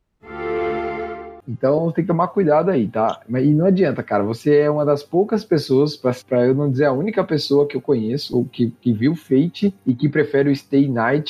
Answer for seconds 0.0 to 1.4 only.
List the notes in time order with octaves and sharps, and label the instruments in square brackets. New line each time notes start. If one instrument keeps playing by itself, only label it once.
[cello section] D2 F4 G4 A4 F5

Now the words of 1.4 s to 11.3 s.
Então, tem que tomar cuidado aí, tá? Mas e não adianta, cara. Você é uma das poucas pessoas, pra, pra eu não dizer a única pessoa que eu conheço, ou que, que viu Fate e que prefere o Stay Night